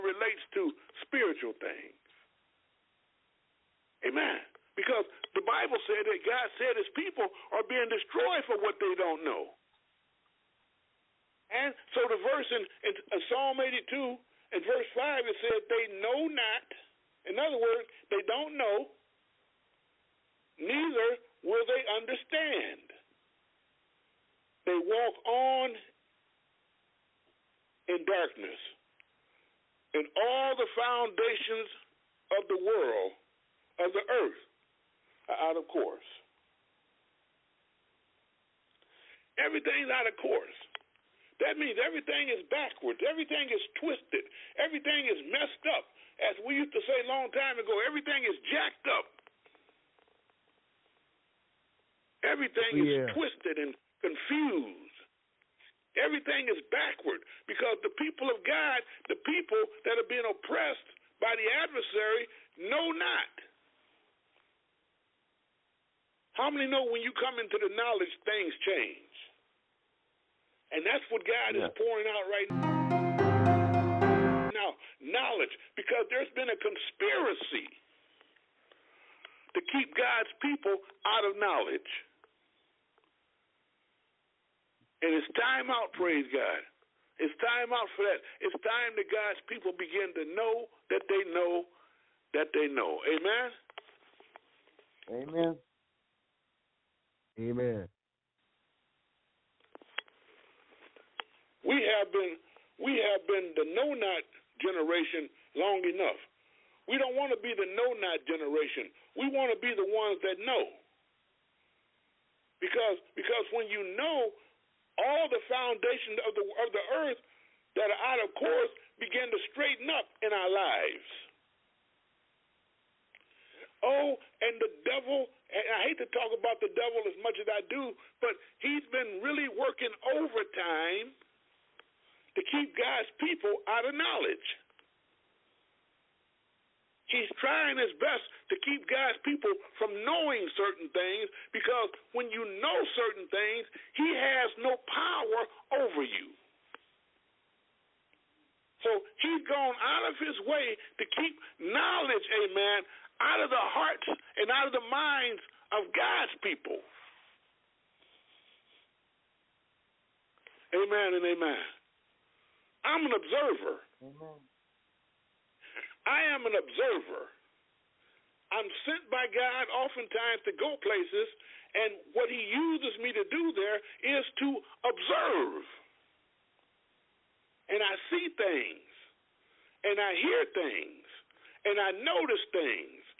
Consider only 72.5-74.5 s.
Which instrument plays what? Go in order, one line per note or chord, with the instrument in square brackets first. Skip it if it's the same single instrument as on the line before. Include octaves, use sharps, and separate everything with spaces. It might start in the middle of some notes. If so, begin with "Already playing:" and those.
Already playing: [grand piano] C3 F3 C4
[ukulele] D#4
F4
[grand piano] G#1 G#2 F3 C4 [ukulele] G4
[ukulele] F4
F4
[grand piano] G#1 G#2 F3 C4 [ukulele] G4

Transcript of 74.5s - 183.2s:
now, knowledge, because there's been a conspiracy to keep God's people out of knowledge. And it's time out, praise God. It's time out for that. It's time that God's people begin to know that they know that they know. Amen? Amen. Amen. We have been we have been the know not generation long enough. We don't want to be the know not generation. We want to be the ones that know. Because because when you know all the foundations of the of the earth that are out of course begin to straighten up in our lives. Oh, and the devil, and I hate to talk about the devil as much as I do, but he's been really working overtime to keep God's people out of knowledge. He's trying his best to keep God's people from knowing certain things because when you know certain things, he has no power over you. So he's gone out of his way to keep knowledge, amen, out of the hearts and out of the minds of God's people. Amen and amen. I'm an observer. Amen. I am an observer. I'm sent by God oftentimes to go places, and what he uses me to do there is to observe. And I see things, and I hear things, and I notice things,